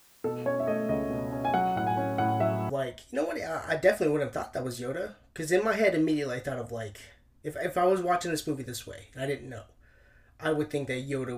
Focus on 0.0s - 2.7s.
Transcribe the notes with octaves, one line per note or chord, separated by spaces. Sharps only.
B2 A4
C#4 C#5
E5
A3 D#5
C#2 D#5
B2
C#4
G#5
F#3 F#5
A2 F#5
G#5
C#4
A2 F#5
F#3 E5